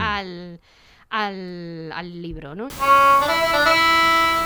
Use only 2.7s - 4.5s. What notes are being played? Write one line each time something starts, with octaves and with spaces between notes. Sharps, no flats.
C#4
D4
E4
E4
D4
E4